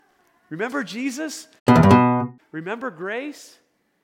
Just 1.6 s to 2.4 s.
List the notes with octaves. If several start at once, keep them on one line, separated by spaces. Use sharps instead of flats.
B2
E2
G2
B2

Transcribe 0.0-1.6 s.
Remember Jesus?